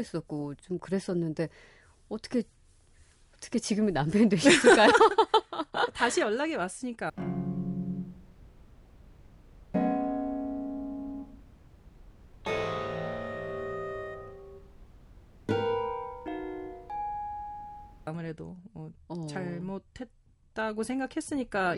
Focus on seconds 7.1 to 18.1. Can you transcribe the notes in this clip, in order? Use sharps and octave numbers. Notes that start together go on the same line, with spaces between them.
F#2 C#3 F3
G#3 A3 B3 C#4
G#2 E3 G4 A4 C#5 D#5 D#6
A#4 B4 G5 B5
D#4 F#4 F5
G#5